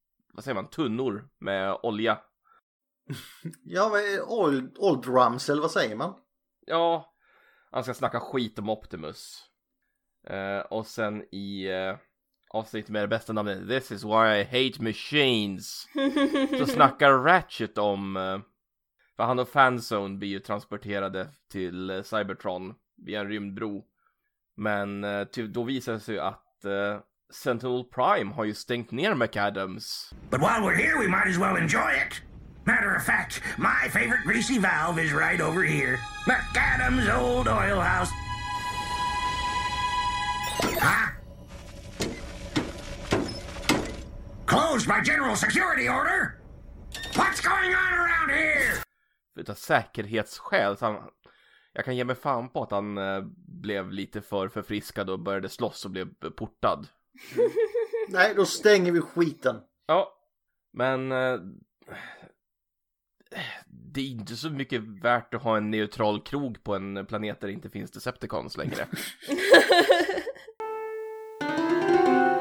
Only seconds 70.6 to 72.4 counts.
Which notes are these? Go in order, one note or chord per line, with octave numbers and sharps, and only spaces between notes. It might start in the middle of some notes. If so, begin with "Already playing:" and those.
Already playing: A4
D4
D#4
E4
F4
G4
F4 F#4
C4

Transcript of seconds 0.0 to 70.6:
vad säger man, tunnor med olja. Ja, är old, old drums, eller vad säger man? Ja, han ska snacka skit om Optimus. Eh, och sen i eh, avsnitt med det bästa namnet This is why I hate machines. Så snackar Ratchet om, eh, för han och Fanzone blir ju transporterade till eh, Cybertron via en rymdbro. Men eh, ty- då visar det sig att eh, Sentinel Prime har ju stängt ner McAdams. But while we're here, we might as well enjoy it. Matter of fact, my favorite greasy valve is right over here. McAdams' old oil house. Huh? Closed by general security order? What's going on around here? utav säkerhetsskäl. Så han, jag kan ge mig fan på att han eh, blev lite för förfriskad och började slåss och blev portad. Nej, då stänger vi skiten. Ja, men eh, det är inte så mycket värt att ha en neutral krog på en planet där det inte finns Decepticons längre.